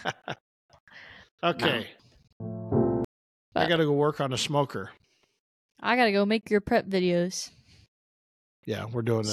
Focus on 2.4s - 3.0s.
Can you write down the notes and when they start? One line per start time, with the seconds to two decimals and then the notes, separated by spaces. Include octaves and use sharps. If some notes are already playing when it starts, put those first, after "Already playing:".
Already playing: A2 F3 A3
2.71 C2 A#2 A3 C4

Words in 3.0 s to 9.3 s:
I got to go work on a smoker. I gotta go make your prep videos. Yeah, we're doing that.